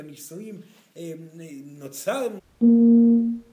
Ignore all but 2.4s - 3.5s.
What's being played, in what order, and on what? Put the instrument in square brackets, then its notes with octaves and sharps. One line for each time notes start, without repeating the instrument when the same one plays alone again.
[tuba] A#3